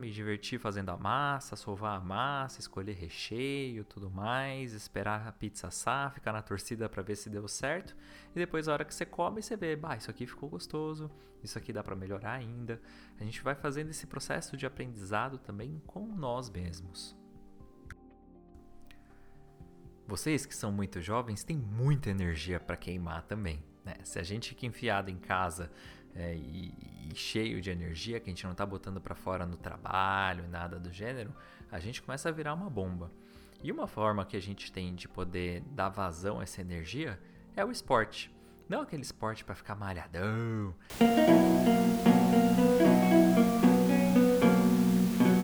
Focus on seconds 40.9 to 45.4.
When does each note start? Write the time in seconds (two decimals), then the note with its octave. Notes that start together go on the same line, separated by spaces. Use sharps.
41.01 A#3
41.17 D#4
41.27 B2 F#3 E4
41.66 A#3
42.06 B2 F#3 A#3
42.33 A#3
42.58 B3
42.80 E4
42.85 B2 F#3 D#4
43.02 F#4
43.11 E4
43.37 A#3
43.63 B2 F#3 B3
43.89 C#4
44.16 B3
44.42 B2 F#3 A#3
45.20 B2 F#3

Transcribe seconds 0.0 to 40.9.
me divertir fazendo a massa, sovar a massa, escolher recheio, tudo mais, esperar a pizza assar, ficar na torcida para ver se deu certo. E depois, a hora que você come, você vê, bah, isso aqui ficou gostoso, isso aqui dá para melhorar ainda. A gente vai fazendo esse processo de aprendizado também com nós mesmos. Vocês que são muito jovens têm muita energia para queimar também. Né? Se a gente fica enfiado em casa é, e, e, cheio de energia que a gente não está botando para fora no trabalho, nada do gênero, a gente começa a virar uma bomba. E uma forma que a gente tem de poder dar vazão a essa energia é o esporte. Não aquele esporte para ficar malhadão